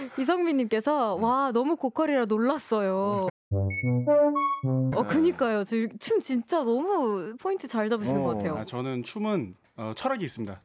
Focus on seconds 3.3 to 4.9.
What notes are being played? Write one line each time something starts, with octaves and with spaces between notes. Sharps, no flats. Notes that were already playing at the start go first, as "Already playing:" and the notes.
G2
C#7
B2
D4
C#6
C3